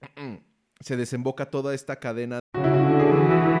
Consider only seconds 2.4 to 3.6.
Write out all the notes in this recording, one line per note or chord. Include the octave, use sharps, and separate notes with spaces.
C#3 F#4
E4
F#4
D3
G#4
E3 F#4
F#4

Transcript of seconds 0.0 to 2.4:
se desemboca toda esta cadena